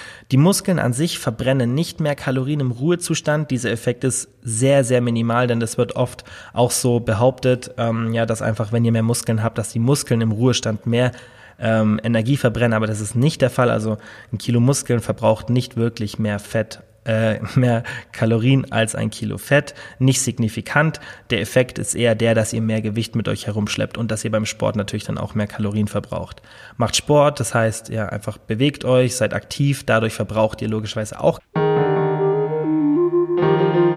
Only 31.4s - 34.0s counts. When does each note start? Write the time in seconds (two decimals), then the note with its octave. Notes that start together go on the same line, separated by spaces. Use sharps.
31.55 D#3 G#4
31.76 D3
31.86 G4
31.96 D#3
32.18 G4
32.34 G#4
32.49 A#4
32.64 D#4
32.81 D4
32.96 F4
33.11 F4
33.28 F4
33.37 F3
33.42 D#3 G4
33.59 F3 G4
33.74 F3 F4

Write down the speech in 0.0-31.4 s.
Die Muskeln an sich verbrennen nicht mehr Kalorien im Ruhezustand. Dieser Effekt ist sehr, sehr minimal, denn das wird oft auch so behauptet, ähm, ja, dass einfach, wenn ihr mehr Muskeln habt, dass die Muskeln im Ruhestand mehr ähm, Energie verbrennen, aber das ist nicht der Fall. Also ein Kilo Muskeln verbraucht nicht wirklich mehr Fett äh, mehr Kalorien als ein Kilo Fett. Nicht signifikant. Der Effekt ist eher der, dass ihr mehr Gewicht mit euch herumschleppt und dass ihr beim Sport natürlich dann auch mehr Kalorien verbraucht. Macht Sport, das heißt, ja, einfach bewegt euch, seid aktiv, dadurch verbraucht ihr logischerweise auch